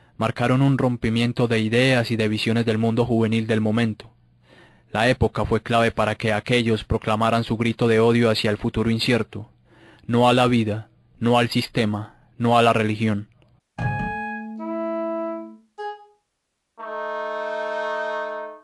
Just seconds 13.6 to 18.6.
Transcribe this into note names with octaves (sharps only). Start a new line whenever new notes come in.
G#2 C#3 G#5
A3
E4
G#4
A3 D#4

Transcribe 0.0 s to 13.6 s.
marcaron un rompimiento de ideas y de visiones del mundo juvenil del momento. La época fue clave para que aquellos proclamaran su grito de odio hacia el futuro incierto, no a la vida, no al sistema, no a la religión.